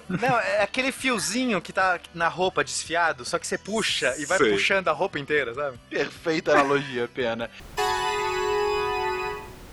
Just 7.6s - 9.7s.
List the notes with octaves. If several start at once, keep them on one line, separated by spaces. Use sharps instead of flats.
F#4 G#4 A5 B5 D#7